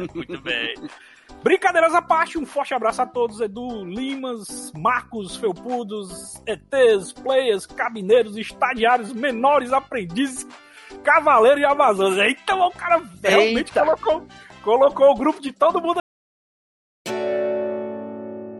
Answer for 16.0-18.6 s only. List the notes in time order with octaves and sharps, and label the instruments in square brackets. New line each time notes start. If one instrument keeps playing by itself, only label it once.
[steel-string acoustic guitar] F#2 A2 A3 C#4 F#4 D5